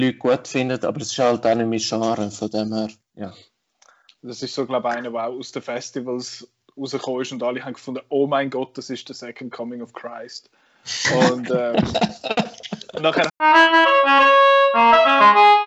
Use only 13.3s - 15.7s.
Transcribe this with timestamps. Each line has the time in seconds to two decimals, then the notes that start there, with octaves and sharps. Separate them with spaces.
13.41 D#4
13.53 E4
13.72 E4
13.86 C#5
14.06 C#4
14.20 C#5
14.75 A#3
14.92 E5
15.06 C#4
15.20 G#3
15.35 G#4